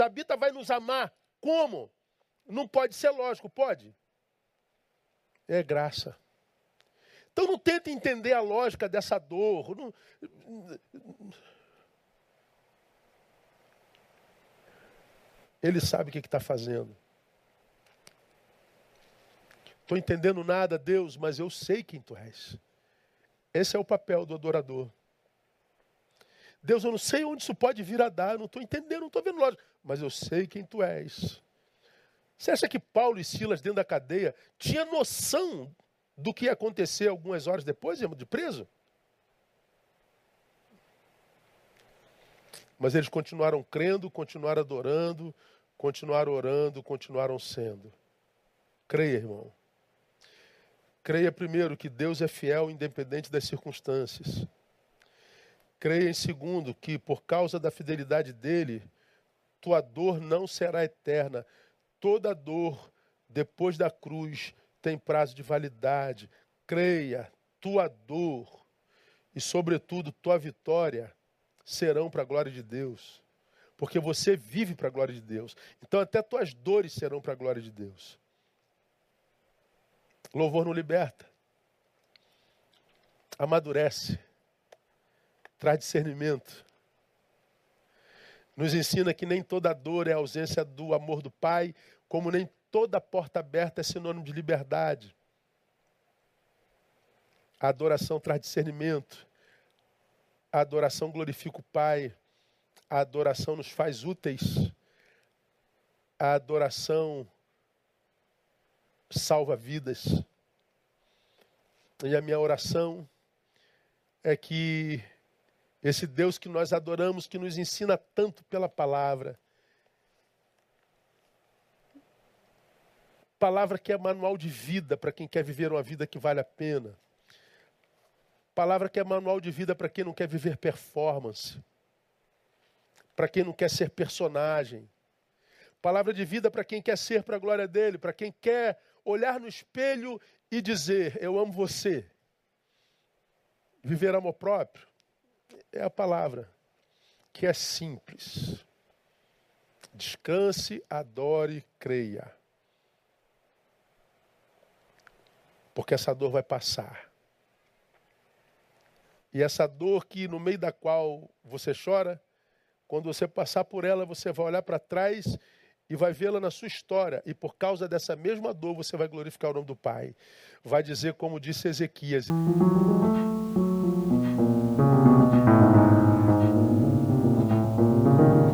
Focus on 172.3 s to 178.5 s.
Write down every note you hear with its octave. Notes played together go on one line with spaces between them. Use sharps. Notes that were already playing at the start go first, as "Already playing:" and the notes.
Already playing: E3
F3
F#3
G3
G#3
A3
F#3
F3
B2
A#2
C#3
C3
B2
B2
B2
A2
G#2
G#2
G#2
A2
A#2
B2
C#3
C3
A#2
A2
A2
A2
A#2
C3
C#3
D#3
D#3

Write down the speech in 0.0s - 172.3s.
habita vai nos amar? Como? Não pode ser lógico, pode? É graça. Então não tente entender a lógica dessa dor. Não, Ele sabe o que está fazendo. Estou entendendo nada, Deus, mas eu sei quem tu és. Esse é o papel do adorador. Deus, eu não sei onde isso pode vir a dar, não estou entendendo, não estou vendo lógico, mas eu sei quem tu és. Você acha que Paulo e Silas, dentro da cadeia, tinha noção do que ia acontecer algumas horas depois de preso? Mas eles continuaram crendo, continuaram adorando, continuaram orando, continuaram sendo. Creia, irmão. Creia primeiro que Deus é fiel independente das circunstâncias. Creia em segundo que por causa da fidelidade dele, tua dor não será eterna. Toda dor depois da cruz tem prazo de validade. Creia, tua dor e sobretudo tua vitória serão para a glória de Deus. Porque você vive para a glória de Deus. Então até tuas dores serão para a glória de Deus. Louvor não liberta. Amadurece. Traz discernimento. Nos ensina que nem toda dor é ausência do amor do Pai, como nem toda porta aberta é sinônimo de liberdade. A adoração traz discernimento. A adoração glorifica o Pai. A adoração nos faz úteis. A adoração salva vidas. E a minha oração é que esse Deus que nós adoramos, que nos ensina tanto pela palavra, palavra que é manual de vida para quem quer viver uma vida que vale a pena, palavra que é manual de vida para quem não quer viver performance, para quem não quer ser personagem, Palavra de vida para quem quer ser para a glória dele, para quem quer olhar no espelho e dizer: Eu amo você. Viver amor próprio é a palavra que é simples. Descanse, adore, creia. Porque essa dor vai passar. E essa dor que no meio da qual você chora, quando você passar por ela, você vai olhar para trás e vai vê-la na sua história, e por causa dessa mesma dor você vai glorificar o nome do Pai. Vai dizer, como disse Ezequias: